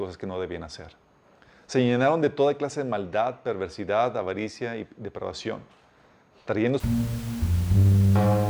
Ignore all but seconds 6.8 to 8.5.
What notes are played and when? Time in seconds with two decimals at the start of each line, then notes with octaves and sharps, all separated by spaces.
6.83 A#2
7.42 F2
7.70 G2
8.15 G#2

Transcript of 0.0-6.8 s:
cosas que no debían hacer. Se llenaron de toda clase de maldad, perversidad, avaricia y depravación, trayendo